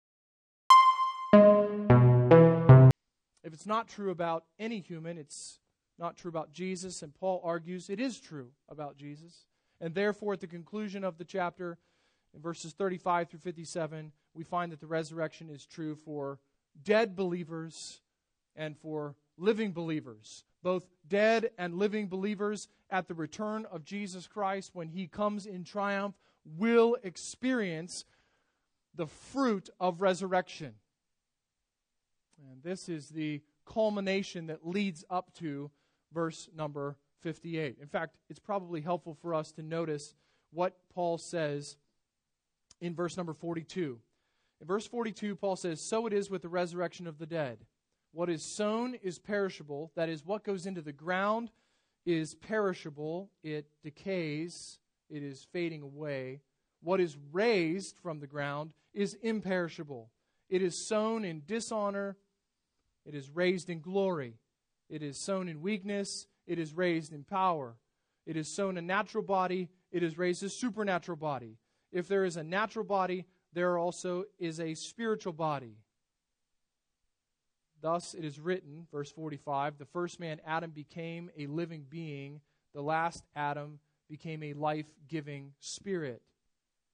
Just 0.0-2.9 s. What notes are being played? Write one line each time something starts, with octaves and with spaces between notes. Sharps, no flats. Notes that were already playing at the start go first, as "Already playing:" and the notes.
C6
G#3
B2
E3
C3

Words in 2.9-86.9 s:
If it's not true about any human, it's not true about Jesus. And Paul argues it is true about Jesus. And therefore, at the conclusion of the chapter, in verses 35 through 57, we find that the resurrection is true for dead believers and for living believers both dead and living believers at the return of Jesus Christ when he comes in triumph will experience the fruit of resurrection. And this is the culmination that leads up to verse number 58. In fact, it's probably helpful for us to notice what Paul says in verse number 42. In verse 42, Paul says, So it is with the resurrection of the dead. What is sown is perishable. That is, what goes into the ground is perishable. It decays. It is fading away. What is raised from the ground is imperishable. It is sown in dishonor. It is raised in glory. It is sown in weakness. It is raised in power. It is sown a natural body. It is raised a supernatural body. If there is a natural body, there also is a spiritual body. Thus it is written, verse 45 the first man, Adam, became a living being, The last Adam became a life giving spirit.